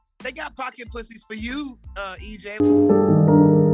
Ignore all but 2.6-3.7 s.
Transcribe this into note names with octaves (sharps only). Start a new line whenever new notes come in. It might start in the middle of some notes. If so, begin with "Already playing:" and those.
Already playing: G2 G#4
G2
G3 A4
D#3
G2 A#4
G2